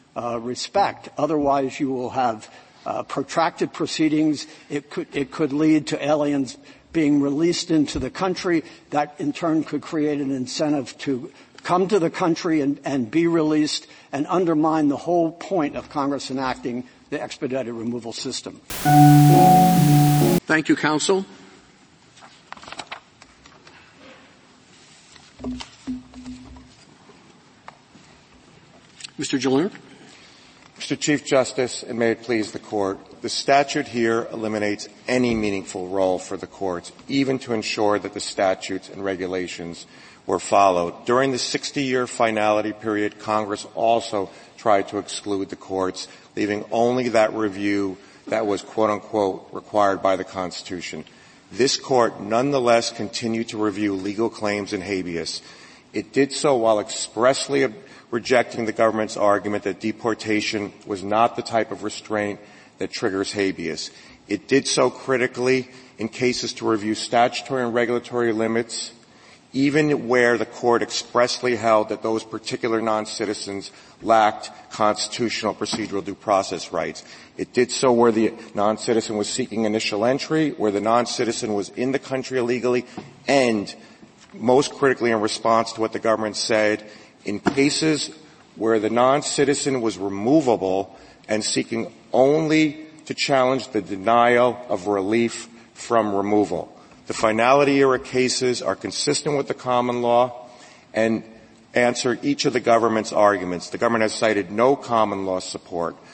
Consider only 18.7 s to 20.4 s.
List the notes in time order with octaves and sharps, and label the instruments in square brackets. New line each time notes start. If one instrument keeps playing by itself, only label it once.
[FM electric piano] D3 F#5
F3 A3 C#4
D3
F3 A3 C#4